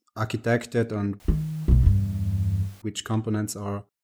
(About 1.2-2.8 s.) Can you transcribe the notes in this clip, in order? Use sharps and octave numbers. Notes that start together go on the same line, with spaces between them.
D#3
B1 A2
E2 G2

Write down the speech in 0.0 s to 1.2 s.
architected and